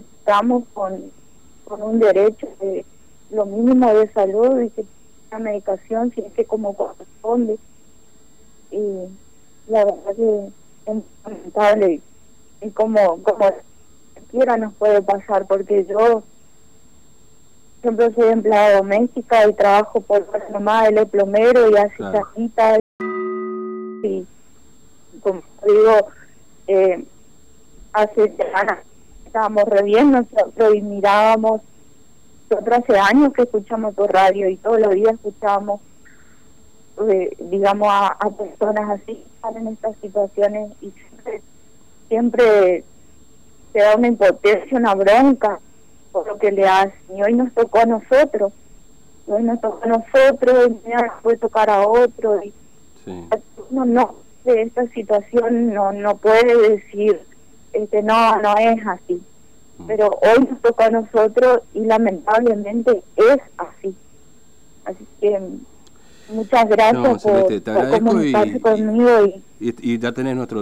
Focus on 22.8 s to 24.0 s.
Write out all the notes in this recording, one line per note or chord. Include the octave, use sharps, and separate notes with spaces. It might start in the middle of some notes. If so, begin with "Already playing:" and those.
A3 F#4 D#6 B6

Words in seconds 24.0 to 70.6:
y como digo eh, hace semanas estábamos re bien nosotros y mirábamos nosotros hace años que escuchamos tu radio y todos los días escuchamos eh, digamos a, personas así que están en estas situaciones y siempre siempre te da una impotencia una bronca por lo que le hacen. Y hoy nos tocó a nosotros hoy nos tocó a nosotros y mañana puede tocar a otro y no no de esta situación no no puede decir este no no es así mm. pero hoy nos toca a nosotros y lamentablemente es así así que muchas gracias por, comunicarse conmigo y, ya tenés nuestro